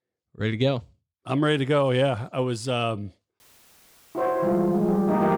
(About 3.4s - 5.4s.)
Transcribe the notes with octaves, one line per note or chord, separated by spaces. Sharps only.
E4 F#4 C5 C#5
E3 G3 G#3 F4
F3 G#3
G3 G4
E3 A3 A#3 D#4 G4
E3 F3 A3 E4 G4 A#4